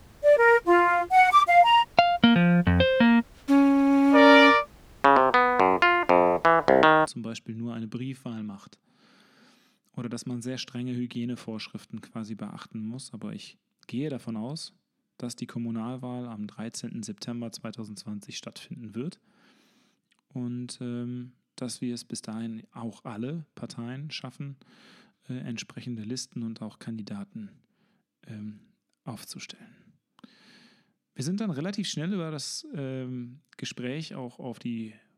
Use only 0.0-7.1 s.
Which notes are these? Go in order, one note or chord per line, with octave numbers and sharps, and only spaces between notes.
D5
A#4
F4
F#5
D6
F5
A#5
F5
A#3
F3
F2
C5
A#3
C#4
A#4 D5
C#3
C3
B3
F#2
F4
F2
E3
C2
D#3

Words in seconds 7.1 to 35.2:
zum Beispiel nur eine Briefwahl macht oder dass man sehr strenge Hygienevorschriften quasi beachten muss. Aber ich gehe davon aus, dass die Kommunalwahl am 13. September 2020 stattfinden wird und ähm, dass wir es bis dahin auch alle Parteien schaffen, äh, entsprechende Listen und auch Kandidaten ähm, aufzustellen. Wir sind dann relativ schnell über das ähm, Gespräch auch auf die